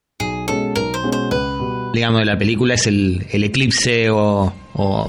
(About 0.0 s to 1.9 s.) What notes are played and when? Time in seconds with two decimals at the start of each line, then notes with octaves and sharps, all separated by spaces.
0.20 B1 G#4
0.47 B2 G#3 C#4 A4
0.75 B1 A#4
0.94 C5
1.03 B2 G#3 C#4
1.12 C5
1.31 C#2 B4
1.59 B2 G3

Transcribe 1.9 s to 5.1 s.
digamos, de la película es el, el eclipse o, o-